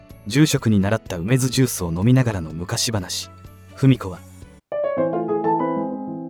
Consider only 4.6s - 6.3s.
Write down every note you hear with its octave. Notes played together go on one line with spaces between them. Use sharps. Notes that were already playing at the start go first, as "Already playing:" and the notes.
D5
C#5
E3 C4 C5
A3 F4 F5
E3 G#4 G#5
E3 A4 A5
C4 B4 B5
G#3
C4
E3